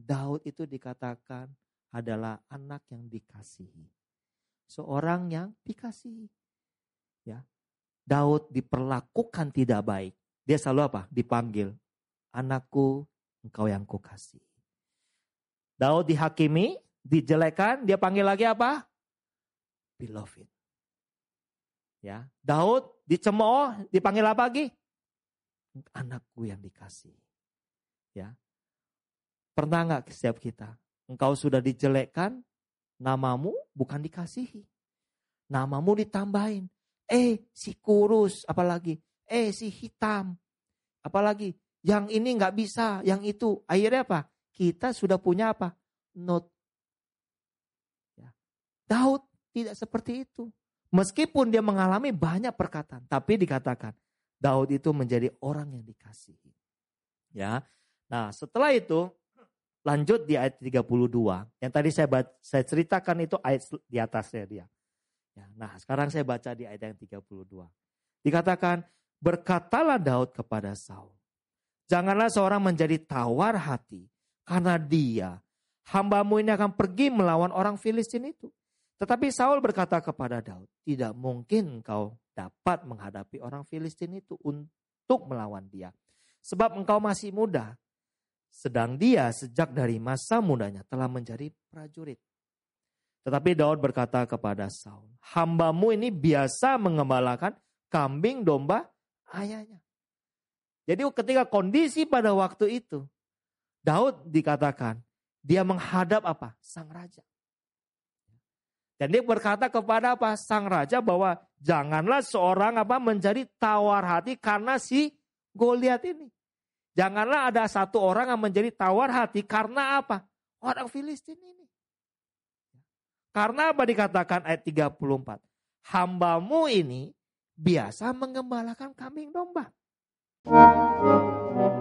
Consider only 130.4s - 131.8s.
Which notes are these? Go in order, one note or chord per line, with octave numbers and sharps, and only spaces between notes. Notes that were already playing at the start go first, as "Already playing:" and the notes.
E2 D#3 A#3 D#4 A#4
G#2 G3 C#4 G#4
B2 G3 B3